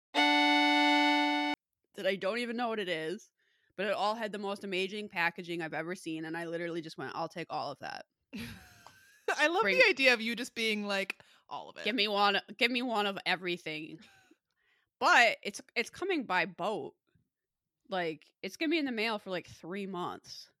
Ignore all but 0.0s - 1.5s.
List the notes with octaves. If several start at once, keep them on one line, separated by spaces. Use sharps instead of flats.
D4 F#5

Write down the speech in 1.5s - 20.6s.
that I don't even know what it is. But it all had the most amazing packaging I've ever seen, and I literally just went, "I'll take all of that." I love Bring- the idea of you just being like all of it. Give me one. Give me one of everything. But it's it's coming by boat. Like it's gonna be in the mail for like three months.